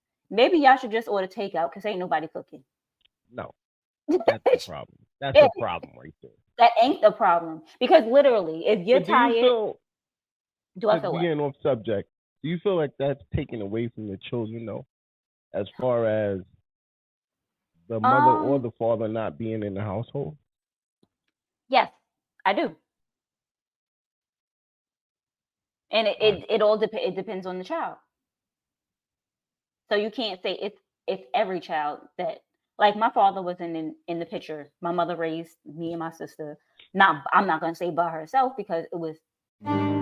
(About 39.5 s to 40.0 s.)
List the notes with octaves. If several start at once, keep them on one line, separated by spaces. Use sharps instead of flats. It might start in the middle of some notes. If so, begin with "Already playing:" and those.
G#2 D#3 G3 D4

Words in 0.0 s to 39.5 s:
Maybe y'all should just order takeout because ain't nobody cooking. No. That's the problem. That's the problem right there. That ain't the problem. Because literally, if you're tired, you feel, do I feel getting off subject? Do you feel like that's taken away from the children though? As far as the mother um, or the father not being in the household? Yes. I do. And it, it, it all dep- it depends on the child. So you can't say it's it's every child that like my father wasn't in, in the picture. My mother raised me and my sister. Not I'm not gonna say by herself because it was